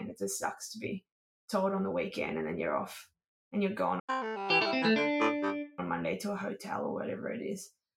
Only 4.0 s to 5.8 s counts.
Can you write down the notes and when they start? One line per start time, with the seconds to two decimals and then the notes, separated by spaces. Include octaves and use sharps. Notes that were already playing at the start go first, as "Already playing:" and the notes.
4.09 C4
4.22 A3
4.36 G3
4.50 E3 G4
4.60 A3 E4
4.66 G3
4.73 C4
4.82 E3
4.85 A3
4.96 D3 D4
5.20 A2
5.43 G2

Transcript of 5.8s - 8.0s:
on Monday to a hotel or whatever it is.